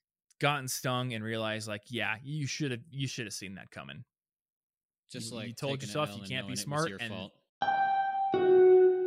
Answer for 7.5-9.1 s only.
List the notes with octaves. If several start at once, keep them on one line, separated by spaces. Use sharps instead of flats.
G5
F#4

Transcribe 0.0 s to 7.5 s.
gotten stung and realized like yeah you should have you should have seen that coming just you- like you told yourself you can't be knowing it was smart and- fault.